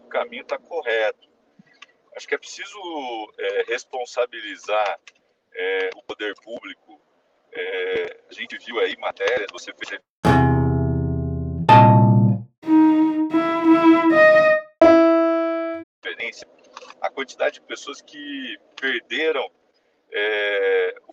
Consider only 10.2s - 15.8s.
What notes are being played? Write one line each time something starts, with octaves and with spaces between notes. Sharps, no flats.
E2 A2 C3
C2 A#2 D#5 A5
D#4
E4
E4
D#5
E4